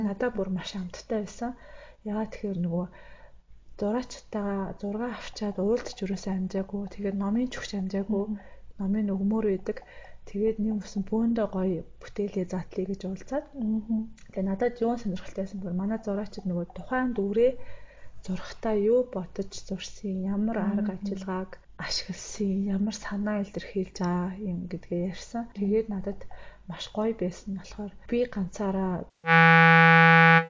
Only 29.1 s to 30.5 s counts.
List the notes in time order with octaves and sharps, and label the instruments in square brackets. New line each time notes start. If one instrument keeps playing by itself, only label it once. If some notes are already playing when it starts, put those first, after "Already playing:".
[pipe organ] E3